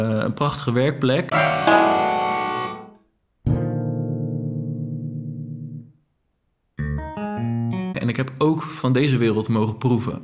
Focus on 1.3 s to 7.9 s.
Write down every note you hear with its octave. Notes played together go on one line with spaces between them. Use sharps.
G2 D#3 F#4 C#5 D5 E5 F5 G5
A2 F#3 G#3 B3 E4
A#2 D3 D#3 F3
D2
D#4
G#3
A#2
F#3